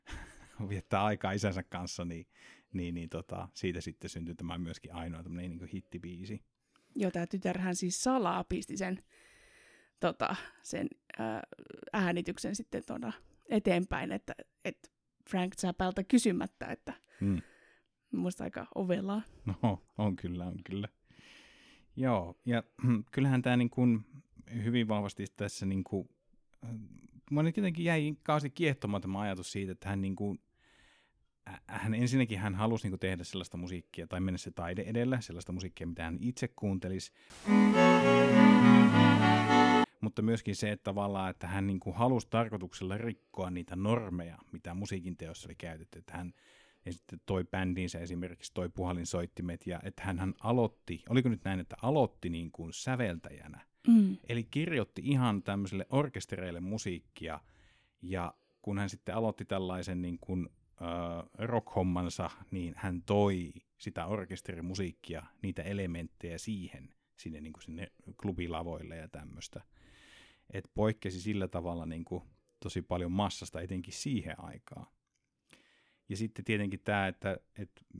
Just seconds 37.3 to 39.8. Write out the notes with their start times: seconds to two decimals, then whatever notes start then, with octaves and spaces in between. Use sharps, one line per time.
37.45 G#3 B3 D4
37.74 F3 B3 F#4 A4 C#5
38.03 B2 F#3 C#4 G#4 C#5
38.32 G#3 B3 D4
38.60 B2 G#3 C#4
38.90 A2 F3 B3 D4
39.19 F#3 A3 D4 F#4
39.48 F#3 B3 D4 F#4 A4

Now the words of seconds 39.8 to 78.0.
mutta myöskin se, että tavallaan, että hän niin kuin halusi tarkoituksella rikkoa niitä normeja, mitä musiikin teossa oli käytetty, että hän sitten toi bändinsä esimerkiksi toi puhalinsoittimet, ja että hän, hän aloitti, oliko nyt näin, että aloitti niin kuin säveltäjänä, Mm. eli kirjoitti ihan tämmöiselle orkestereille musiikkia, ja kun hän sitten aloitti tällaisen niin kuin, äh, rock-hommansa, niin hän toi sitä orkesterimusiikkia, niitä elementtejä siihen, sinne, niin kuin sinne klubilavoille ja tämmöistä. Et poikkesi sillä tavalla niin kuin tosi paljon massasta, etenkin siihen aikaan. Ja sitten tietenkin tämä, että, että